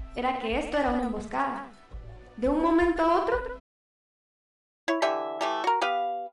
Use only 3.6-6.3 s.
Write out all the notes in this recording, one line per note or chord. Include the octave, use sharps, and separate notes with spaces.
E4 C#5
D3 E3 G4 E5
E3 A3 G4
F#4 A#4
B3 G4 B4 F5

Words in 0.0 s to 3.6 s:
era que esto era una emboscada. De un momento a otro,